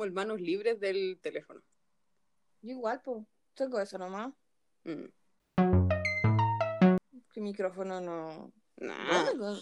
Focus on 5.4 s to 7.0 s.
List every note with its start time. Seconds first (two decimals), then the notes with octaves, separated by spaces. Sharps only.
5.58 F#3
5.73 F#2
5.90 D#5
6.05 C7
6.24 A2
6.39 A#5
6.61 E5
6.82 F#3